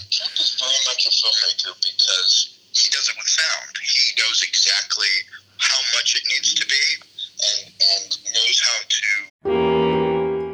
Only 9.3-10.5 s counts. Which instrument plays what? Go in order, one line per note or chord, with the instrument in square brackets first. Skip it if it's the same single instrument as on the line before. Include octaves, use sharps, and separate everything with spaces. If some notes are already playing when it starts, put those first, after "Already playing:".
[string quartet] E2 E3 A#3 C#4 [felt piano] G4
[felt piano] G4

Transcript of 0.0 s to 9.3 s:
Trump is very much a filmmaker because he does it with sound. He knows exactly how much it needs to be and, and knows how to